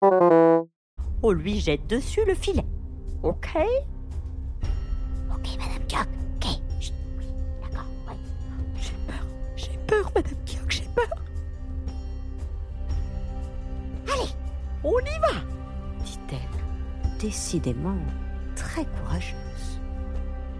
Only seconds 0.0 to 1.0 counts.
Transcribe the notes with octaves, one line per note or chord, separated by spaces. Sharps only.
G3
F#3
F3
E3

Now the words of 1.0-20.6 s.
on lui jette dessus le filet. Ok, On y va dit-elle, décidément très courageuse.